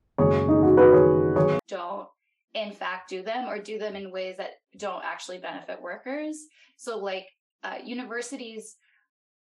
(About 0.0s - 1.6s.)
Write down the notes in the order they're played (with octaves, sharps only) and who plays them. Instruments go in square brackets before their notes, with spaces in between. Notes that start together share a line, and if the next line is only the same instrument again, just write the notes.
[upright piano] F#1 F#2 C#3 G#3 G#4 C#5
D#4 G#4
F#4
F#4 B4
G#4 C#5
F#3 B3 G#4 C#5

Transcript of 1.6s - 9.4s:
don't in fact do them or do them in ways that don't actually benefit workers. So like uh, universities